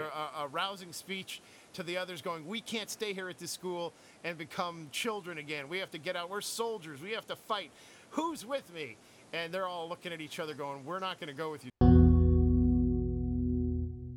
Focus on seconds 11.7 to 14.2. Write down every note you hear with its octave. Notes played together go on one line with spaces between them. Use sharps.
A1 E2 B2 B3 F#4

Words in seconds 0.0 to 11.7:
a, a, rousing speech to the others, going, "We can't stay here at this school and become children again. We have to get out. We're soldiers. We have to fight. Who's with me?" And they're all looking at each other, going, "We're not going to go with you,